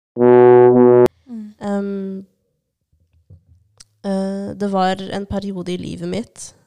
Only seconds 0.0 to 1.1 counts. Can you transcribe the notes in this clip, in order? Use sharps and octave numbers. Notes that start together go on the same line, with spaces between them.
B2
B2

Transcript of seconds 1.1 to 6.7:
Mm. Um, uh, det var en periode i livet mitt